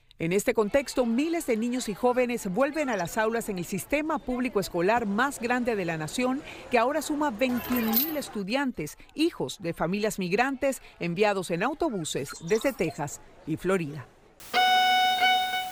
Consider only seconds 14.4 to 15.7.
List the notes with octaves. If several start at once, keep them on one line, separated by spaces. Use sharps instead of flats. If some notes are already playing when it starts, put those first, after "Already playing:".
F#5
F#5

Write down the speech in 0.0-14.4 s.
En este contexto, miles de niños y jóvenes vuelven a las aulas en el sistema público escolar más grande de la nación, que ahora suma 21 mil estudiantes, hijos de familias migrantes enviados en autobuses desde Texas y Florida.